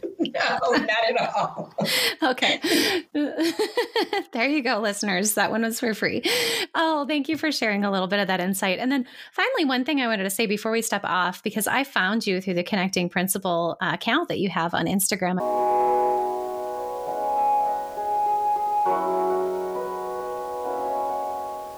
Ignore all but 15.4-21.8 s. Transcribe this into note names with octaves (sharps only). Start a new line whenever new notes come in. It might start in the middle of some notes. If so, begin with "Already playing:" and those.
Already playing: G#3 B3 D#4 F#4
G#4 B4
E5
B4 D#5
D#5 F#5
D#5 F#5
C#5 E5
G#3 C#4 E4 D#5 F#5
E5 G#5
D#5 F#5
G#4
G#4
G#4
F#3 C#4 E4 F#4 A#4
D#5 F#5
B4 D#5
B4 D#5
A#3 C#4 E4 F#5
E5
D#5
C#5 E5
D#5 F#5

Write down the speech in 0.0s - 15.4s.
no, not at all. okay. there you go, listeners. That one was for free. Oh, thank you for sharing a little bit of that insight. And then finally, one thing I wanted to say before we step off, because I found you through the Connecting Principal uh, account that you have on Instagram.